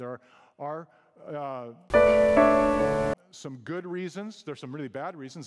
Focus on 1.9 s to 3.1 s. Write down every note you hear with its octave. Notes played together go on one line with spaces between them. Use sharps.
A3 B4 D5
D4 C#5 E5
D3 C#5